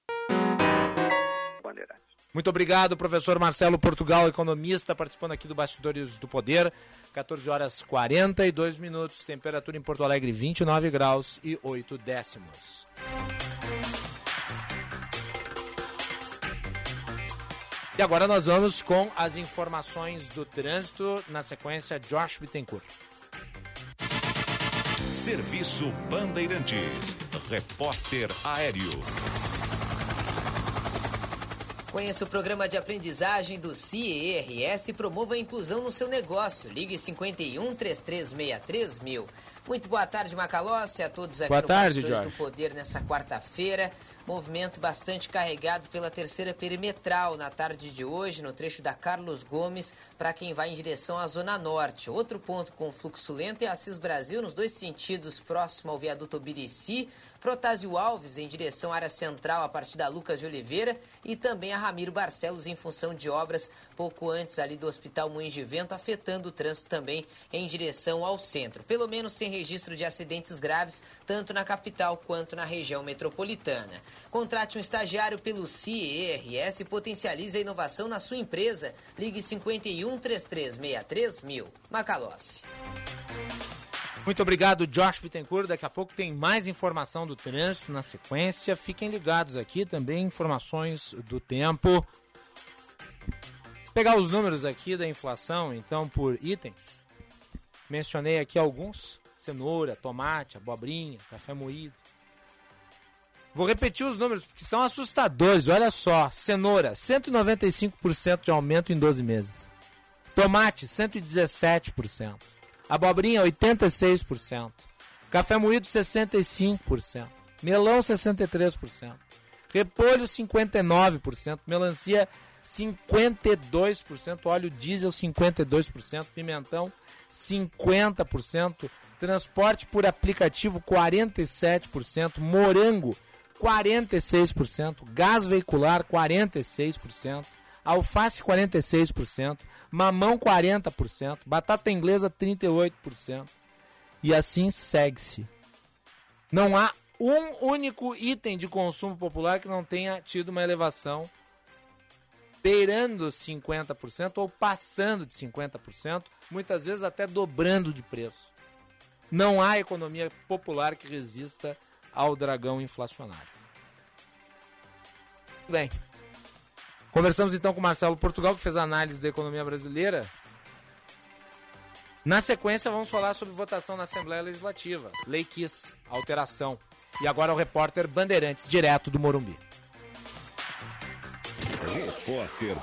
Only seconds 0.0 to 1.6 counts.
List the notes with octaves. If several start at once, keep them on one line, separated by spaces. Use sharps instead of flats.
A#4
F#3 G#3 B3
G#1 F#2 D#4 G4 B4 D#7
E3 D#4 F#4 C5
C#5 A#5 B6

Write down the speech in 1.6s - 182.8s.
Bandeirantes. Muito obrigado, professor Marcelo Portugal, economista, participando aqui do Bastidores do Poder. 14 horas 42 minutos, temperatura em Porto Alegre 29 graus e 8 décimos. E agora nós vamos com as informações do trânsito, na sequência Josh Bittencourt. Serviço Bandeirantes. Repórter Aéreo. Conheça o programa de aprendizagem do CIERS e promova a inclusão no seu negócio. Ligue 51 3363 mil. Muito boa tarde, Macalossi, a todos aqui boa no tarde, do Poder nessa quarta-feira. Movimento bastante carregado pela terceira perimetral na tarde de hoje, no trecho da Carlos Gomes, para quem vai em direção à Zona Norte. Outro ponto com fluxo lento é Assis Brasil, nos dois sentidos, próximo ao viaduto Obirici, Protásio Alves em direção à área central a partir da Lucas de Oliveira e também a Ramiro Barcelos em função de obras pouco antes ali do Hospital Moinhos de Vento, afetando o trânsito também em direção ao centro. Pelo menos sem registro de acidentes graves, tanto na capital quanto na região metropolitana. Contrate um estagiário pelo CIERS e potencialize a inovação na sua empresa. Ligue 51 3363 mil. Macalossi. Muito obrigado, Josh Bittencourt. Daqui a pouco tem mais informação do trânsito na sequência. Fiquem ligados aqui também, informações do tempo. Pegar os números aqui da inflação, então, por itens. Mencionei aqui alguns: cenoura, tomate, abobrinha, café moído. Vou repetir os números porque são assustadores. Olha só: cenoura, 195% de aumento em 12 meses. Tomate, 117%. Abobrinha, 86%. Café moído, 65%. Melão, 63%. Repolho, 59%. Melancia, 52%. Óleo diesel, 52%. Pimentão, 50%. Transporte por aplicativo, 47%. Morango, 46%. Gás veicular, 46% alface 46%, mamão 40%, batata inglesa 38%. E assim segue-se. Não há um único item de consumo popular que não tenha tido uma elevação beirando 50% ou passando de 50%, muitas vezes até dobrando de preço. Não há economia popular que resista ao dragão inflacionário. Bem, Conversamos então com Marcelo Portugal, que fez a análise da economia brasileira. Na sequência, vamos falar sobre votação na Assembleia Legislativa, Lei Kiss, alteração. E agora o repórter Bandeirantes, direto do Morumbi. Repórter